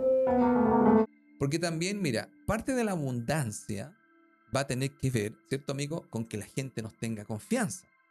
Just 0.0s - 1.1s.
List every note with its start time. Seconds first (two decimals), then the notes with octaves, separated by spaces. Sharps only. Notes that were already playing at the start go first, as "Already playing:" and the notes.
Already playing: C4
0.27 B3
0.41 A#3
0.55 A3
0.65 B3
0.71 A#3
0.81 G#3
0.85 A3